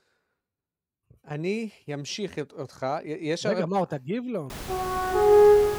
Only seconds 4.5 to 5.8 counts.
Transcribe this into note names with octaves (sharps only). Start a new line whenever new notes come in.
F#4
G#4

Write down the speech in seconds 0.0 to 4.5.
אני אמשיך אותך, יש... רגע, מה, תגיב לו?